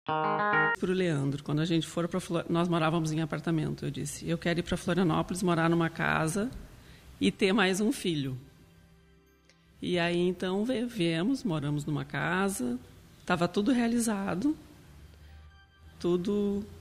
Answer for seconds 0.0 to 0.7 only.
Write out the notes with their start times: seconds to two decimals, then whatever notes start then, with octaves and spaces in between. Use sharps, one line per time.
0.09 D#3
0.24 G#3
0.39 G#3
0.53 D#3 A#4